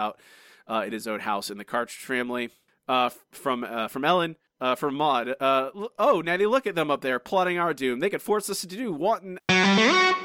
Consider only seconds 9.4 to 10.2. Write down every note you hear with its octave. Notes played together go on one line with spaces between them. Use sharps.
F#3
G3
A3
F#4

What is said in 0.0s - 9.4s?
out uh, in his own house in the Cartridge family. Uh, from uh, from Ellen, uh, from Maud. Uh, oh, Neddy, look at them up there plotting our doom. They could force us to do wanton